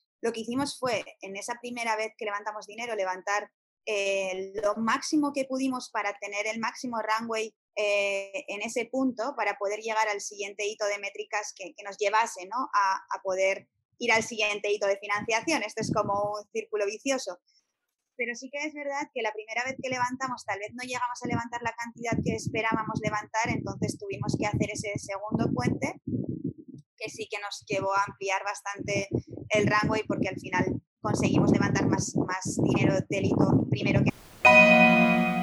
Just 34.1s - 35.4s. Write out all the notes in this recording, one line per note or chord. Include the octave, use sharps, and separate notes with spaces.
F3 F#3 A#3 D#5 F#5 B5 D#7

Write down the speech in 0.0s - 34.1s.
lo que hicimos fue, en esa primera vez que levantamos dinero, levantar eh, lo máximo que pudimos para tener el máximo runway eh, en ese punto, para poder llegar al siguiente hito de métricas que, nos llevase ¿no? a, a poder ir al siguiente hito de financiación. Esto es como un círculo vicioso pero sí que es verdad que la primera vez que levantamos tal vez no llegamos a levantar la cantidad que esperábamos levantar, entonces tuvimos que hacer ese segundo puente que sí que nos llevó a ampliar bastante el rango y porque al final conseguimos levantar más, más dinero del hito primero que